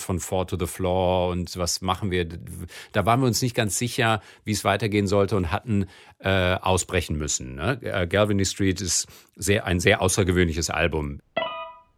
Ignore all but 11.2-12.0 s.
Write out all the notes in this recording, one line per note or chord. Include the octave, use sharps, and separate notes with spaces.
E5 B5 D#6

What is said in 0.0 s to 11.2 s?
von Four to the Floor und was machen wir? Da waren wir uns nicht ganz sicher, wie es weitergehen sollte und hatten äh, ausbrechen müssen. Ne? Äh, Galvany Street ist sehr, ein sehr außergewöhnliches Album